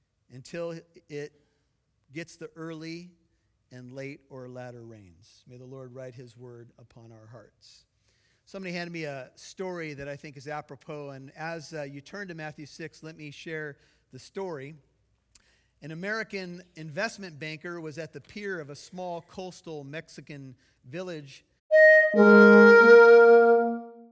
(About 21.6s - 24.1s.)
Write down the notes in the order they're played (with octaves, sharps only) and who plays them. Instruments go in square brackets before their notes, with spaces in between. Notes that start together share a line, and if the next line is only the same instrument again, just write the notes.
[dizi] D#5
[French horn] G#3 [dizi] A#4
[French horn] A#3